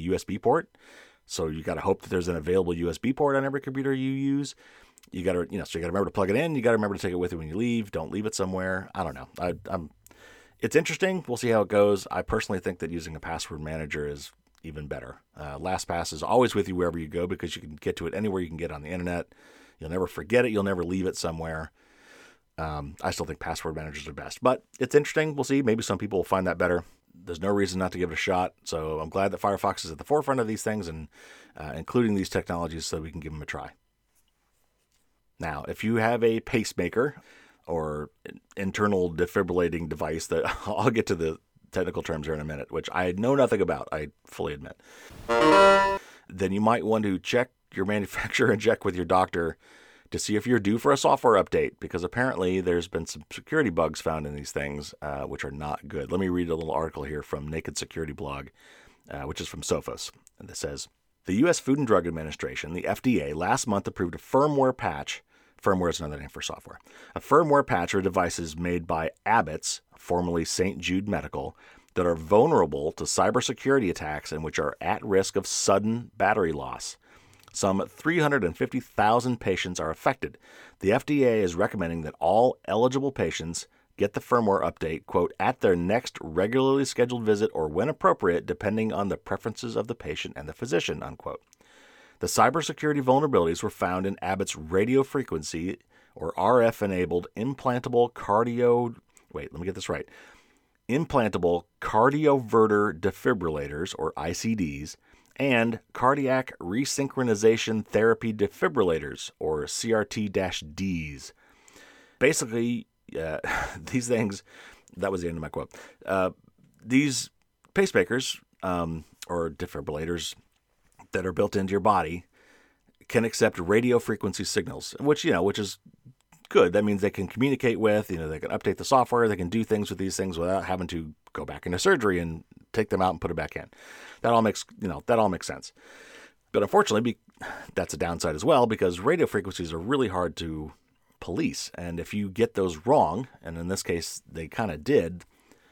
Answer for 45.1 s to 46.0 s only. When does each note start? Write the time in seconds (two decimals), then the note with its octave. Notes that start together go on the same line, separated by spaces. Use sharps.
45.29 A#2
45.40 D#3
45.52 G3